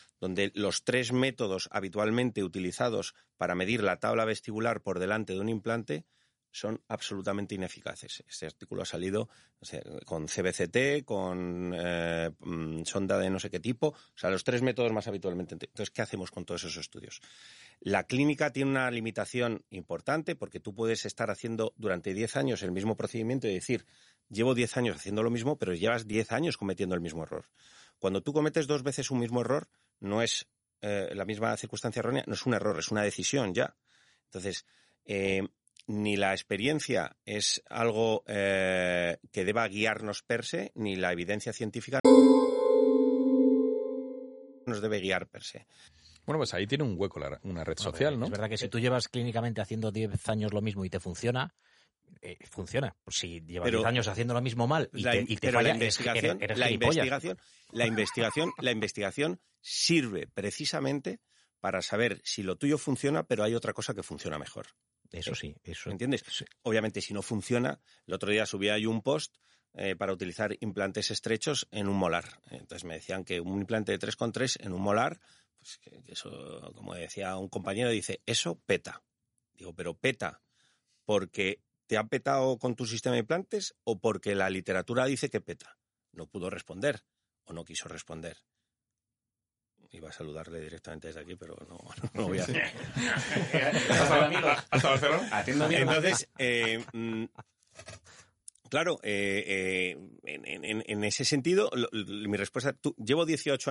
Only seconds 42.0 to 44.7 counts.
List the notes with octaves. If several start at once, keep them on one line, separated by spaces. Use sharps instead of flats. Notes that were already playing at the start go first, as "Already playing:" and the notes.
C4 C#4 G#4 A4 B4 C5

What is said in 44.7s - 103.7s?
nos debe guiar per se. Bueno, pues ahí tiene un hueco la- una red Bueno, social, ¿no? Es verdad que si tú llevas clínicamente haciendo 10 años lo mismo y te funciona, eh, funciona. Pues si llevas Pero 10 años haciendo lo mismo mal y la, te, y te pero falla, la investigación, eres, eres la investigación, la investigación, la investigación sirve precisamente para saber si lo tuyo funciona, pero hay otra cosa que funciona mejor. Eso sí, eso. ¿Entiendes? Obviamente, si no funciona, el otro día subí ahí un post eh, para utilizar implantes estrechos en un molar. Entonces me decían que un implante de 3,3 en un molar, pues que, que eso, como decía un compañero, dice, eso peta. Digo, pero peta porque te ha petado con tu sistema de implantes o porque la literatura dice que peta. No pudo responder o no quiso responder. Iba a saludarle directamente desde aquí, pero no, no lo voy a hacer. ¿Hasta Barcelona? Haciendo mierda. Entonces, eh, claro, eh, eh, en, en- en ese sentido, lo- lo- mi respuesta, tú, llevo 18